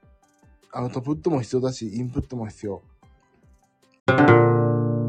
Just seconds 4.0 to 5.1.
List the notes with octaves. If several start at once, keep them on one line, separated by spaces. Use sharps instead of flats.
C3
D3
A#2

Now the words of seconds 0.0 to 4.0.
アウトプットも必要だし、インプットも必要。